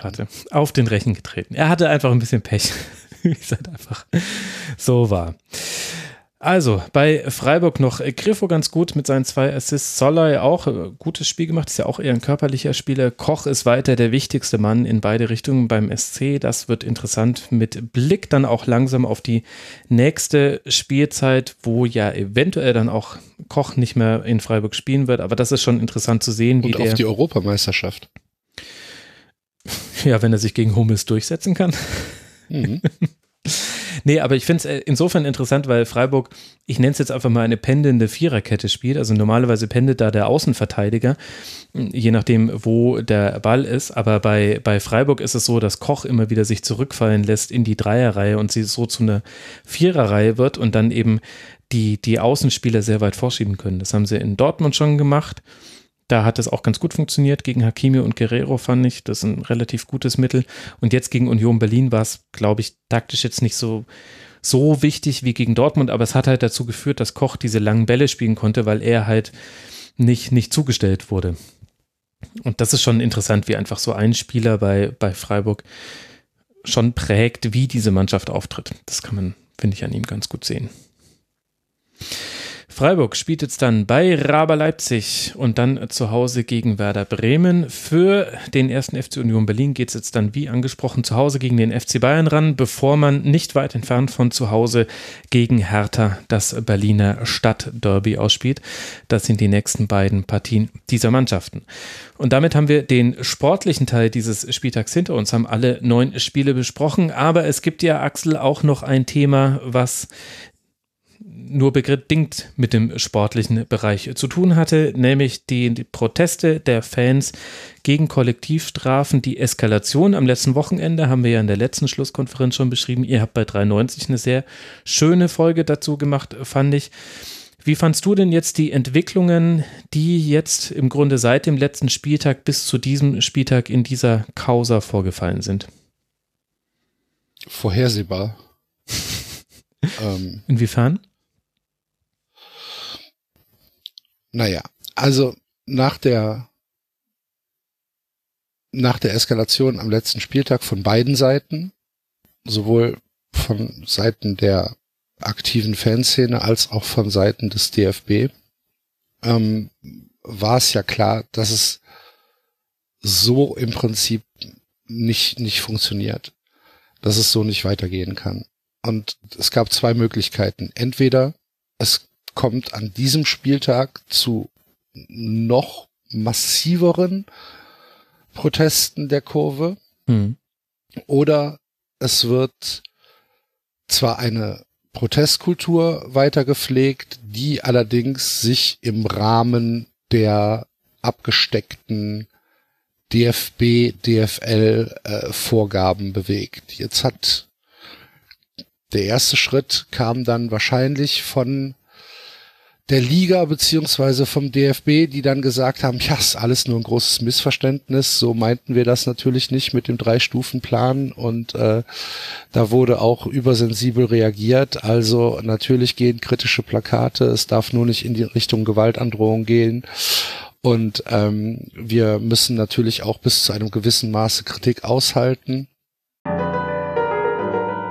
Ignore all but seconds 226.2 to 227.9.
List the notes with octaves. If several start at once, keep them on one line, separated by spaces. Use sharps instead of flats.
F2 D3 G#3 D5
B4
B4
D5
D5
A#4
G#4
A#4
G#2 F#3 D4 B4
A#4
B4